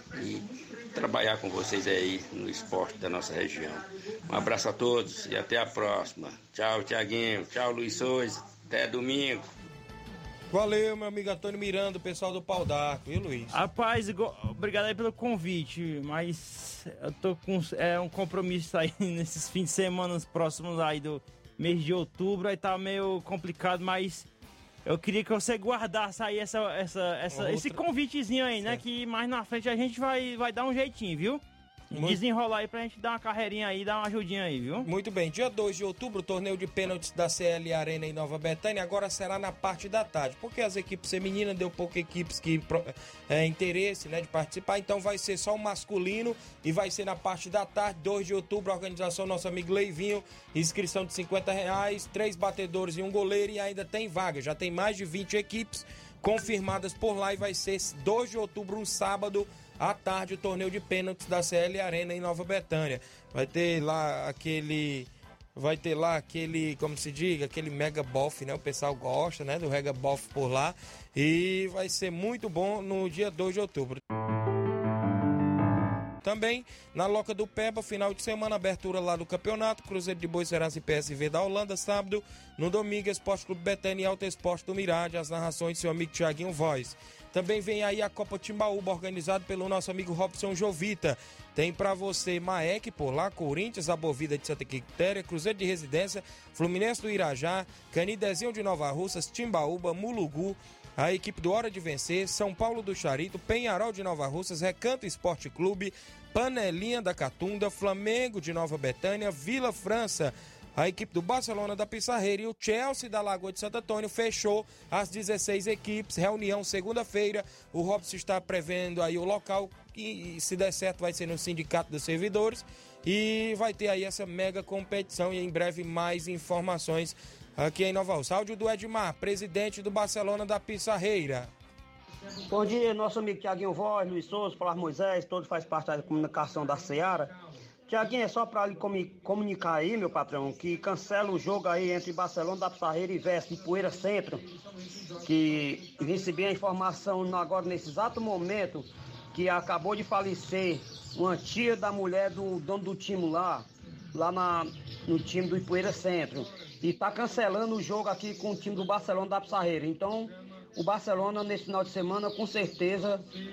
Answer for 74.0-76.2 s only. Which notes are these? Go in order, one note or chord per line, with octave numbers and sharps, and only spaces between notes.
A2
A2
G4
A3
A2
G2
D3
G2
A1
A1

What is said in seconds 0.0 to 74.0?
e trabalhar com vocês aí no esporte da nossa região. Um abraço a todos e até a próxima. Tchau, Tiaguinho. Tchau, Luiz Souza. Até domingo. Valeu, meu amigo Antônio Miranda, o pessoal do Pau d'Arco, e Luiz? Rapaz, obrigado aí pelo convite, mas eu tô com é, um compromisso aí nesses fins de semana próximos aí do mês de outubro, aí tá meio complicado, mas eu queria que você guardasse aí essa, essa, essa, Outra- esse convitezinho aí, né? Que mais na frente a gente vai, vai dar um jeitinho, viu? Muito- Desenrolar aí pra gente dar uma carreirinha aí, dar uma ajudinha aí, viu? Muito bem, dia 2 de outubro, torneio de pênaltis da CL Arena em Nova Betânia agora será na parte da tarde, porque as equipes femininas deu poucas equipes que é, interesse né, de participar, então vai ser só o masculino e vai ser na parte da tarde, 2 de outubro, organização nosso amigo Leivinho, inscrição de 50 reais, três batedores e um goleiro e ainda tem vaga, já tem mais de 20 equipes confirmadas por lá e vai ser 2 de outubro, um sábado, à tarde, o torneio de pênaltis da CL Arena em Nova Betânia. Vai ter lá aquele. Vai ter lá aquele, como se diga, aquele mega bof, né? O pessoal gosta, né? Do mega bof por lá. E vai ser muito bom no dia 2 de outubro.